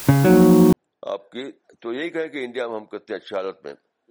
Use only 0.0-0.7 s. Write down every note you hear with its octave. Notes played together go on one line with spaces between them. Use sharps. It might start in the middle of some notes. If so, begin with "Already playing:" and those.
C#3
F3 F#3 A#3 D#4 F#4